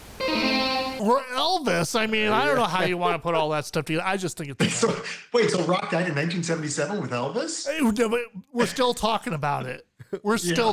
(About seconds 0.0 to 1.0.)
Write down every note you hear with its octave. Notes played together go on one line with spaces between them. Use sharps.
C5
D#4
A3
C4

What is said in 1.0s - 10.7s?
Or Elvis. I mean, I don't know how you want to put all that stuff together. I just think it's. So wait, so Rock died in 1977 with Elvis? No, We're still talking about it. We're still Yeah.